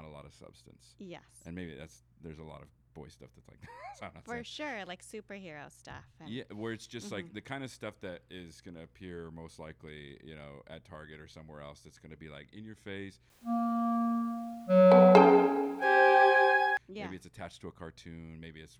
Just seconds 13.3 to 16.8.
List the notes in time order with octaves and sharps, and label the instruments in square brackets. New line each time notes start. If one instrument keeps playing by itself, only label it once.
[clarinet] A#3
F#3
[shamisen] B3
[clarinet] C#4 [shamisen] G#4 A4 G5
[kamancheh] G4 [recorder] C5 [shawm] G#5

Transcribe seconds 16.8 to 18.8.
Yeah. Maybe it's attached to a cartoon. Maybe it's